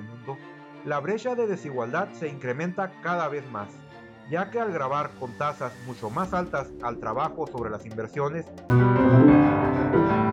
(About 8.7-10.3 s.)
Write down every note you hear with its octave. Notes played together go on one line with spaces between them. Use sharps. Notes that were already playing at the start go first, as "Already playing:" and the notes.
Already playing: B2 B3
G3
C3 C4
B2
C3 E4
D3
A1
G2
C3
G1
E3 G3
A2